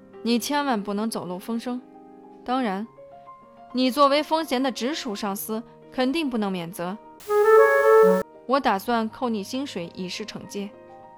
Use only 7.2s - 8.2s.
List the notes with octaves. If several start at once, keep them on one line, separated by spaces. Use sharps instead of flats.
G#4
A4
C#5
A4
F#3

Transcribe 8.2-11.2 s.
我打算扣你薪水以示惩戒，